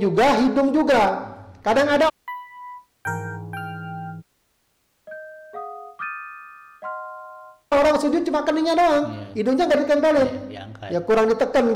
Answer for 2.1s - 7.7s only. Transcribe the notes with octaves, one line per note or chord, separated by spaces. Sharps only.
B5
G#2 E3 A#4 G5
G5 F6
D#5 G6
G#4 F5 F#5 D#6
D6 D#6 F6 G6 A6 D#7
D#5 F#5 C6 F6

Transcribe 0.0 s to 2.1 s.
juga, hidung juga. Kadang ada